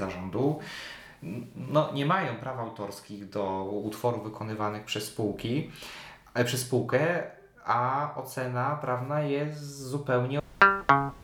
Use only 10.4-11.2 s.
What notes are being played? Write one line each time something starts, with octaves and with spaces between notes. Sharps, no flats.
G3
C#3